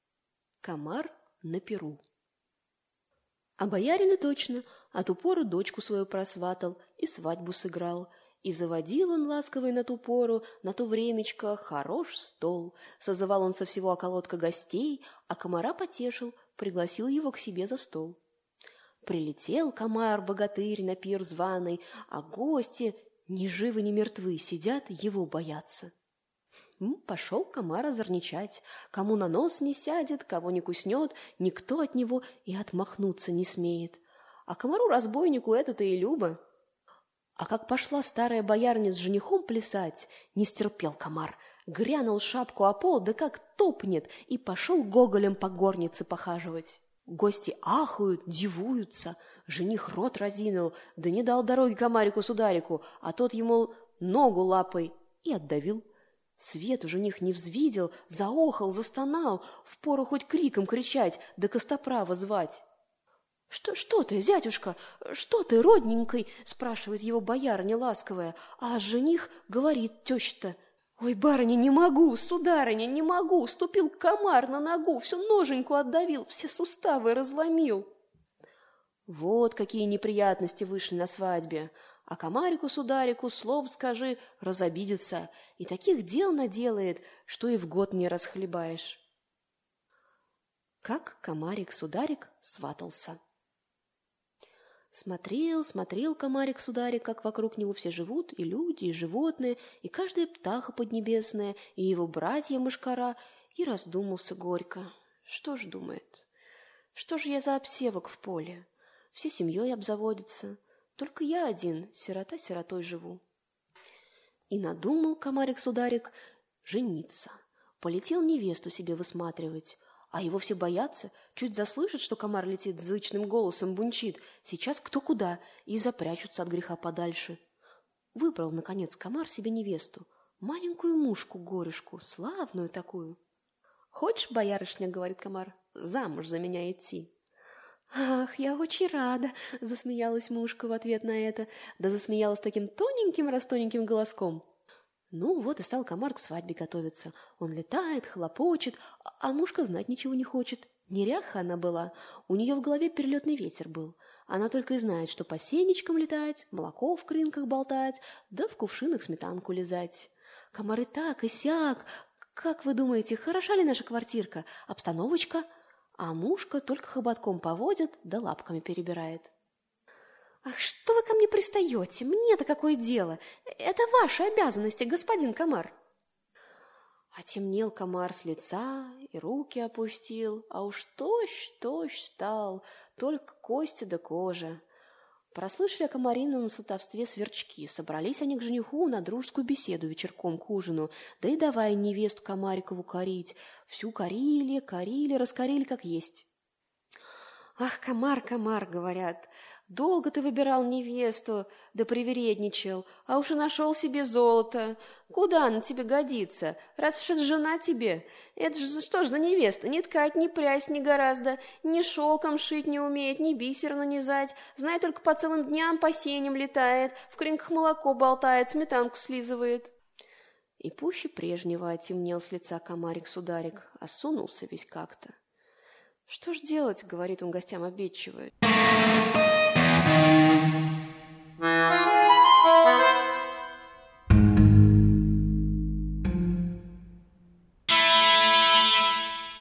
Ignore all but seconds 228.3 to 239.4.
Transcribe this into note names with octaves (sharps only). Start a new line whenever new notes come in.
A3 A#3
D#5
E2
D#3
E3
F4
G#4
B5
C6
E4
B3
C5
G#2
G#1
F3
A3 E4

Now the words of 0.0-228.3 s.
Комар на перу. А боярин и точно от упора дочку свою просватал и свадьбу сыграл, и заводил он ласковый на ту пору, на то времечко, хорош стол. Созывал он со всего околотка гостей, а комара потешил, пригласил его к себе за стол. Прилетел комар-богатырь на пир званый, а гости, ни живы, ни мертвы, сидят, его боятся. Пошел комар озорничать. Кому на нос не сядет, кого не куснет, никто от него и отмахнуться не смеет. А комару-разбойнику это-то и любо. А как пошла старая боярня с женихом плясать, не стерпел комар, грянул шапку о пол, да как топнет, и пошел гоголем по горнице похаживать. Гости ахают, дивуются, жених рот разинул, да не дал дороги комарику-сударику, а тот ему ногу лапой и отдавил. Свет уже них не взвидел, заохал, застонал, впору хоть криком кричать, да костоправа звать. «Что, что ты, зятюшка, что ты, родненькой?»– спрашивает его боярня ласковая, а жених говорит теща-то. «Ой, барыня, не могу, сударыня, не могу, ступил комар на ногу, всю ноженьку отдавил, все суставы разломил». Вот какие неприятности вышли на свадьбе. А комарику-сударику слов скажи, разобидится, и таких дел наделает, что и в год не расхлебаешь. Как комарик-сударик сватался. Смотрел, смотрел комарик-сударик, как вокруг него все живут, и люди, и животные, и каждая птаха поднебесная, и его братья-мышкара, и раздумался горько. Что ж думает? Что ж я за обсевок в поле? Все семьей обзаводятся, только я один, сирота сиротой живу. И надумал комарик-сударик жениться. Полетел невесту себе высматривать, а его все боятся, чуть заслышат, что комар летит зычным голосом, бунчит. Сейчас кто куда, и запрячутся от греха подальше. Выбрал, наконец, комар себе невесту, маленькую мушку-горюшку, славную такую. «Хочешь, боярышня,— говорит комар,— замуж за меня идти?» «Ах, я очень рада!»— засмеялась мушка в ответ на это, да засмеялась таким тоненьким-растоненьким голоском. Ну, вот и стал комар к свадьбе готовиться. Он летает, хлопочет, а мушка знать ничего не хочет. Неряха она была, у нее в голове перелетный ветер был. Она только и знает, что по сенечкам летать, молоко в крынках болтать, да в кувшинах сметанку лизать. Комары так и сяк. Как вы думаете, хороша ли наша квартирка? Обстановочка? А мушка только хоботком поводит да лапками перебирает. «Ах, что вы ко мне пристаете? Мне-то какое дело? Это ваши обязанности, господин комар!» Отемнел комар с лица и руки опустил, а уж тощ-тощ стал, только кости да кожа. Прослышали о комарином сотовстве сверчки. Собрались они к жениху на дружескую беседу вечерком к ужину. Да и давай невесту Комарикову корить. Всю корили, корили, раскорили как есть. «Ах, комар, комар!»— говорят. «Долго ты выбирал невесту, да привередничал, а уж и нашел себе золото. Куда она тебе годится, раз уж это жена тебе? Это же что ж за невеста? Ни ткать, ни прясть ни гораздо, ни шелком шить не умеет, ни бисер нанизать, знает только по целым дням по сеням летает, в кринках молоко болтает, сметанку слизывает». И пуще прежнего отемнел с лица комарик-сударик, осунулся весь как-то. «Что ж делать?»— говорит он гостям обидчиво.